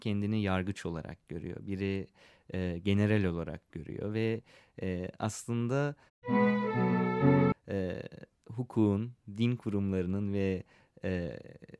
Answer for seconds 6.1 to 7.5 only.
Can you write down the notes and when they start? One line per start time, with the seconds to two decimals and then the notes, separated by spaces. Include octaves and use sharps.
6.28 B2 G#3 B3 B4
6.74 B2 F#3 B3 A4
7.20 F#2 C#3 F#3 B3